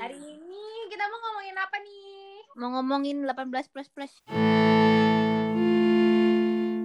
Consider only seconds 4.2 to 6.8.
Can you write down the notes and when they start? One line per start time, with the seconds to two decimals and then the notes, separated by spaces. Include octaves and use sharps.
4.32 A2 E3 A4
5.50 A3 F4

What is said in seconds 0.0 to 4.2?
Hari ini kita mau ngomongin apa nih? mau ngomongin 18 plus plus.